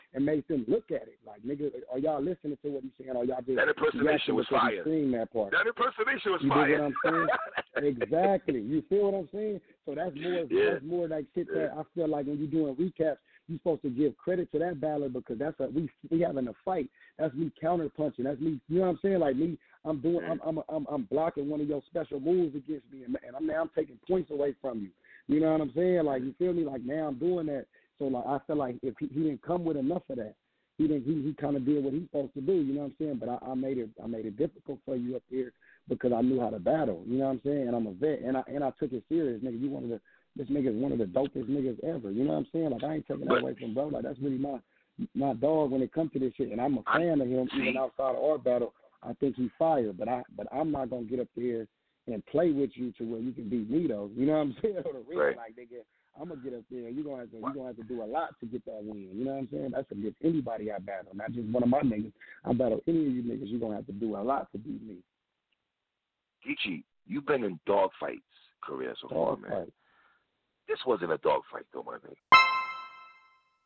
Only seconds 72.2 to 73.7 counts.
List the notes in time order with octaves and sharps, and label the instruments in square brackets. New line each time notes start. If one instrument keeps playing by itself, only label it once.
[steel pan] C6 E6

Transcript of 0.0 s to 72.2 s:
and made them look at it. Like, nigga, are y'all listening to what he's saying? Or y'all just that impersonation was fire. That part. That impersonation was you fire. What I'm saying? exactly. You feel what I'm saying? So that's more. Yeah. That's more like shit that I feel like when you're doing recaps, you're supposed to give credit to that battle because that's a we we having a fight. That's me counter punching. That's me. You know what I'm saying? Like me, I'm doing. Mm. I'm I'm I'm, I'm blocking one of your special moves against me, and, and I'm now I'm taking points away from you. You know what I'm saying? Like you feel me? Like now I'm doing that. So like I feel like if he, he didn't come with enough of that, he didn't he, he kind of did what he's supposed to do. You know what I'm saying? But I, I made it I made it difficult for you up here because I knew how to battle. You know what I'm saying? And I'm a vet, and I and I took it serious, nigga. You one of the this nigga is one of the dopest niggas ever. You know what I'm saying? Like I ain't taking that away from bro. Like that's really my my dog when it comes to this shit, and I'm a fan of him even outside of our battle. I think he's fire, but I but I'm not gonna get up there and play with you to where you can beat me though. You know what I'm saying? the ring, right. like nigga, I'm gonna get up there. You're gonna have to. You're gonna have to do a lot to get that win. You know what I'm saying? That's against anybody I battle, not just one of my niggas. I battle any of you niggas. You're gonna have to do a lot to beat me. Geechi, you've been in dog fights career so far, man. Fight. This wasn't a dog fight though, my nigga.